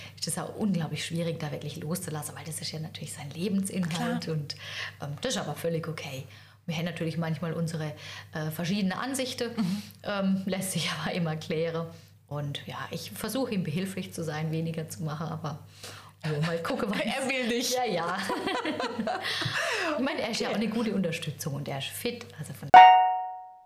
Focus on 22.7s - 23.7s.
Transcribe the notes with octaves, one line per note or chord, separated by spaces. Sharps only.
F#5 A#5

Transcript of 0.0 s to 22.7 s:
ist es auch unglaublich schwierig, da wirklich loszulassen, weil das ist ja natürlich sein Lebensinhalt Klar. und ähm, das ist aber völlig okay. Wir haben natürlich manchmal unsere äh, verschiedenen Ansichten, Mhm. ähm, lässt sich aber immer klären. Und ja, ich versuche ihm behilflich zu sein, weniger zu machen, aber ja, mal gucken, was. Er will nicht. Ja, ja. ich meine, er ist ja auch eine gute Unterstützung und er ist fit, also von